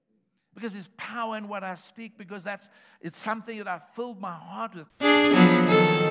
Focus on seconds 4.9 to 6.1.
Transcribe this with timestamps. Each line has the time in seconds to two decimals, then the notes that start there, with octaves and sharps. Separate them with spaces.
5.02 D4 G#4
5.33 F3 F#3 B3
5.65 D#3 A4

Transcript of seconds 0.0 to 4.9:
Because there's power in what I speak, because that's it's something that I filled my heart with.